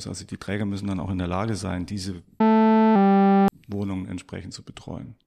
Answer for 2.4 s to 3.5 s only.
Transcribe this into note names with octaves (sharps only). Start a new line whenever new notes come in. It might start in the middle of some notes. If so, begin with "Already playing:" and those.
Already playing: A3
G3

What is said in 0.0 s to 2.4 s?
Also die Träger müssen dann auch in der Lage sein, diese